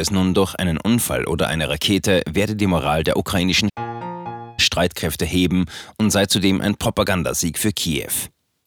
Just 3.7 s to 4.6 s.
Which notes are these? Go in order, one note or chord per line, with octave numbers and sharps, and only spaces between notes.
A#2 G#5
F3 A#5
A#2 G#5